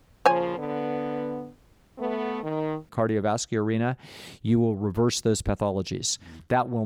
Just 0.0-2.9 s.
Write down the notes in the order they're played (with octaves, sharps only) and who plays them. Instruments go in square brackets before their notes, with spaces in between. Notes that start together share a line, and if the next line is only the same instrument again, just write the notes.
[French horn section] A#2 C#3 F3 [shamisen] C5 C#5 G#5
[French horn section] D3 B3
A3 B3
D#3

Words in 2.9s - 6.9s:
cardiovascular arena, you will reverse those pathologies. That will